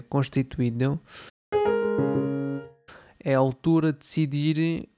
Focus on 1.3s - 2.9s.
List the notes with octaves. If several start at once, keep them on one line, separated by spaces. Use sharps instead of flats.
G#4
G#3 A#4
G#3
C#3
C#3